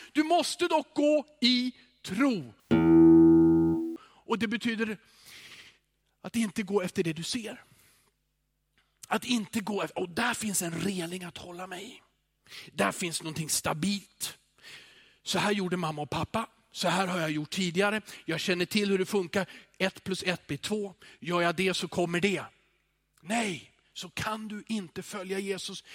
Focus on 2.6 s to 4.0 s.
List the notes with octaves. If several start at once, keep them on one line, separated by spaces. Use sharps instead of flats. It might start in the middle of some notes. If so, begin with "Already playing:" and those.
E2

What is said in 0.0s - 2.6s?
Du måste dock gå i tro.